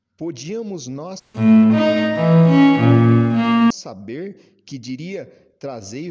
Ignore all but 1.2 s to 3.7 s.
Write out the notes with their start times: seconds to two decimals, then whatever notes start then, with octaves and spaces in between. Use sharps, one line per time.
1.36 A2
1.74 D#4
2.16 E3
2.49 C#4
2.80 A#2
3.34 A#3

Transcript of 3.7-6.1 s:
saber que diria: Trazei